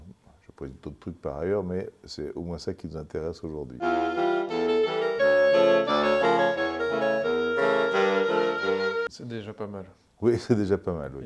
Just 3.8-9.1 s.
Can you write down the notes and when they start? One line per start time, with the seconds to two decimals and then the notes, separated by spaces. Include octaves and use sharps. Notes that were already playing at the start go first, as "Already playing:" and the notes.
3.81 E2 F4
4.16 E3 G3
4.50 E2 A4
4.67 A4
4.84 E3 G3 A4
5.01 A#4
5.19 D2 C#5
5.52 C#3 F3 A3
5.87 D2 D5
6.03 C#5
6.21 C#3 F3 A3 A#4
6.38 C#5
6.55 E2 C#5
6.78 A#4
6.89 C#3 E3 A3
7.00 C#5
7.23 E2 A#4
7.58 C#3 E3 A3
7.92 G2
8.26 D3 F3 A3
8.60 G2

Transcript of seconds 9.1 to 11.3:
C'est déjà pas mal. Oui, c'est déjà pas mal.